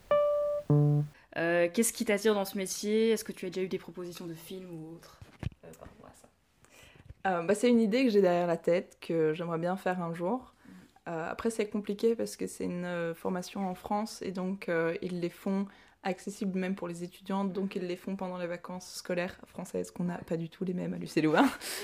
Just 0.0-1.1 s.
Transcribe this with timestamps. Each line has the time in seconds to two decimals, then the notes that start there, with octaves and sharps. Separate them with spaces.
0.11 D5
0.70 D3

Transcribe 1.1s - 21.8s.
Euh, Qu'est-ce qui t'attire dans ce métier? Est-ce que tu as déjà eu des propositions de films ou autres euh, par rapport à ça? Euh, bah, c'est une idée que j'ai derrière la tête, que j'aimerais bien faire un jour. Mhm. Après, c'est compliqué parce que c'est une formation en France et donc ils les font accessibles même pour les étudiants, donc ils les font pendant les vacances scolaires françaises, qu'on n'a pas du tout les mêmes à l'UC Louvain.